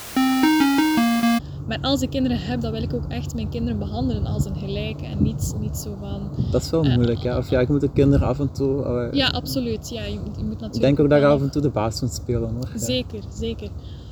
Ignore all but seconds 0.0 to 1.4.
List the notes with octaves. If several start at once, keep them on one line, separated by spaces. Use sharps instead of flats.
C4
D#4
C#4
D#4
A#3
A#3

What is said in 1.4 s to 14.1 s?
Maar als ik kinderen heb, dan wil ik ook echt mijn kinderen behandelen als een gelijke en niet, niet zo van... Dat is wel Eh, moeilijk, ja. Of ja, ik moet de kinderen af en toe... Ja, absoluut. Ja, je, moet- je moet natuurlijk ik denk ook dat je af en toe de baas moet spelen, hoor. Ja. Zeker, zeker.